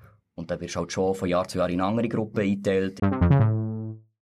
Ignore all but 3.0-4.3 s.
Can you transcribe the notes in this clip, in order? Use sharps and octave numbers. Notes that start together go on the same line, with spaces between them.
G2
C3
F2
C#3
A2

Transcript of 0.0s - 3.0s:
und dann wirst du halt schon von Jahr zu Jahr in andere Gruppen eingeteilt.